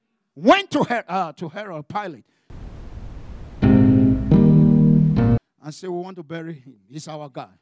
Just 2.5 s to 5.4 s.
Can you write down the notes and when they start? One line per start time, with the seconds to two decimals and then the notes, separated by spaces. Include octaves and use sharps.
3.62 A#1 G#2 C3
4.31 D#3 G3 A#3
5.16 G#1 A#2